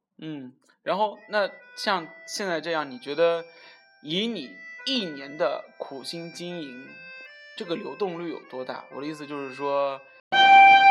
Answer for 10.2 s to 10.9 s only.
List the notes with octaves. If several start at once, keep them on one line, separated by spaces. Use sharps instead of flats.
G5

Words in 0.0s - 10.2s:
嗯，然后那像现在这样，你觉得以你一年的苦心经营，这个流动率有多大？我的意思就是说，